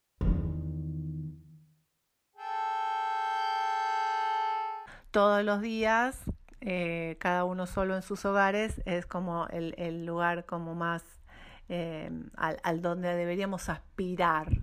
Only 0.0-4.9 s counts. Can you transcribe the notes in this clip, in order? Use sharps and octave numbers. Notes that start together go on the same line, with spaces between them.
E2 D#3
G#4 A4 G5